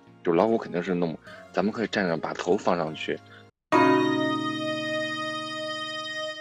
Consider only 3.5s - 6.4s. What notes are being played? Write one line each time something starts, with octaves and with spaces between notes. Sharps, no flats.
A#2 C#3 D#4 F#4 D#5 B5 C#6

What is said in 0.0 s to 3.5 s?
就老虎肯定是弄，咱们可以站着把头放上去，